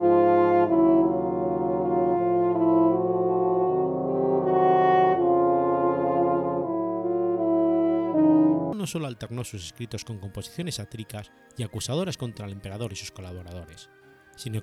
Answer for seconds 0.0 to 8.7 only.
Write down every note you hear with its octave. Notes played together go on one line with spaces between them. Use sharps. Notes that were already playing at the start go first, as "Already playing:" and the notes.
Already playing: G#2 F3 F4
D#2 C#3 F#3 E4
F4
F4
A2 F3
E4
F#4
F2 C3 D#3 F#3
G4
F#4
F2 C#3 F3 F4
A2 F#3 E4
F4
E4
F#2 C#3 E3 D#4